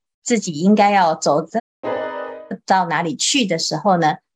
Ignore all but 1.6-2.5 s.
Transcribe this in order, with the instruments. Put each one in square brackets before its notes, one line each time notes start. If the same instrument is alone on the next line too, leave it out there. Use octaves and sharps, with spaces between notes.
[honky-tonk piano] C4 D#4 G#4 A#4 B4 D5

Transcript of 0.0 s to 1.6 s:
自己应该要走